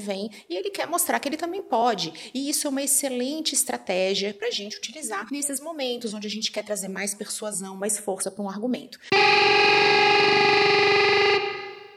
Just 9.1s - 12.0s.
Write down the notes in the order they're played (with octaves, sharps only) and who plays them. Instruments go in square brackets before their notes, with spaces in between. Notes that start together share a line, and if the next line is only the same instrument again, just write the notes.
[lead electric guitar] G4 G#4